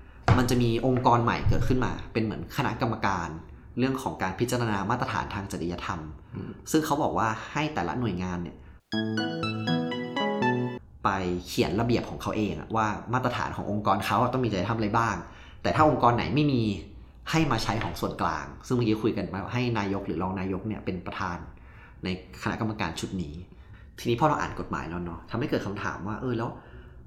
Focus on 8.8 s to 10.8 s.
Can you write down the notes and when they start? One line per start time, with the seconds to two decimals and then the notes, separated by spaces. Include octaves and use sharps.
8.92 A2 G#6
9.17 E3 B3 F#6
9.43 A2 E6
9.67 E3 B3 G#6
9.91 B2 B5
10.16 C#4 B5
10.20 G#3
10.41 B2 A5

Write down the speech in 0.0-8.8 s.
มันจะมีองค์กรใหม่เกิดขึ้นมา เป็นเหมือนคณะกรรมการเรื่องของการพิจารณามาตรฐานทางจริยธรรมซึ่งเขาบอกว่าให้แต่ละหน่วยงานเนี่ย